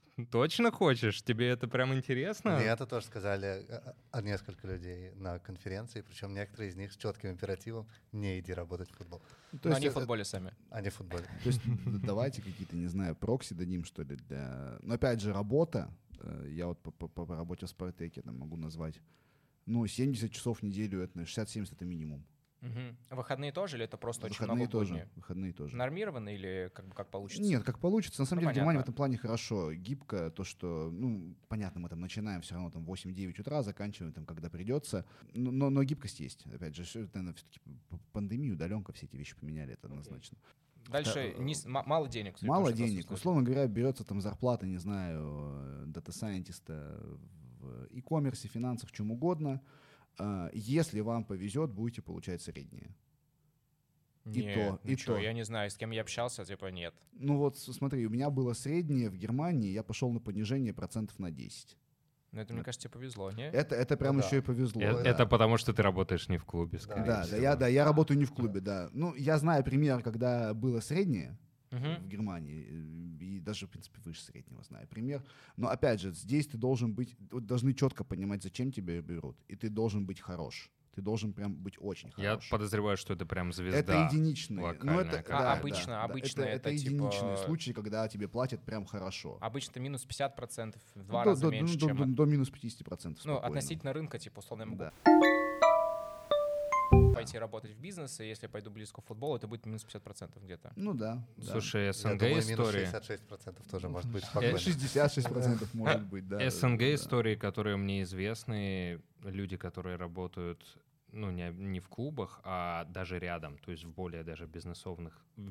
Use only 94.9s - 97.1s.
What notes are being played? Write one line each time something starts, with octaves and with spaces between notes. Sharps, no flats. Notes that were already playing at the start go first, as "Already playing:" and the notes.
D#4 F4 F5 A5
C#5 C#6 A6 B6
D#5 E5 B5 D6
D5
C6
B1 E2 A#2 G4